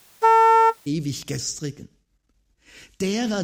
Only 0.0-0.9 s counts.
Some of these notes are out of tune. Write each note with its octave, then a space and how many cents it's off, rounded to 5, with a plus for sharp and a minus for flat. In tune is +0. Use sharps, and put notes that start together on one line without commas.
A4 +40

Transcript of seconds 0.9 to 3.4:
ewig Gestrigen. Derer,